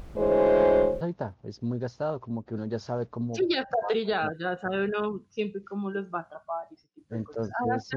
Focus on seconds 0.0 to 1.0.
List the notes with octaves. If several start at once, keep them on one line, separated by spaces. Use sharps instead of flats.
D2 E3 G#3 C5 C#5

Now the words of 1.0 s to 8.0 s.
ahorita, es muy gastado, como que uno ya sabe cómo, Sí, ya está trillado. Ya sabe uno siempre cómo los va a atrapar y ese tipo de cosas. entonces Ah, ese